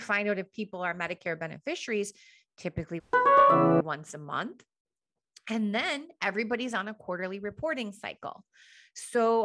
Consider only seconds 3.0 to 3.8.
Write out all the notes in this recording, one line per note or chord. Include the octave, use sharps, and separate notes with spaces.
B4
C#5
D5
C#3 E3 B3 E5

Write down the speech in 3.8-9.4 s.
once a month. And then everybody's on a quarterly reporting cycle. So,